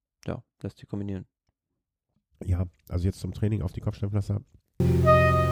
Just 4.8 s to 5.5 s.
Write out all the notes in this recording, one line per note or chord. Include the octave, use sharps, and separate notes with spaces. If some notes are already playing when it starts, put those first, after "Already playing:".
Already playing: F2 C3 F#3
D#5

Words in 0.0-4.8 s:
ja, lässt sich kombinieren. Ja, also jetzt zum Training auf die Kopfsteinpflaster